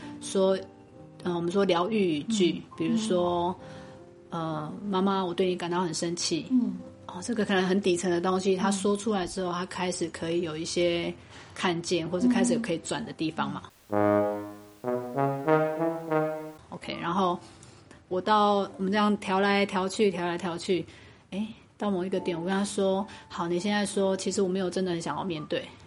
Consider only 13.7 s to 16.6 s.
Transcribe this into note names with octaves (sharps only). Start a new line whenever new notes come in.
G#2
B2
C#3
D#3
E3
D#3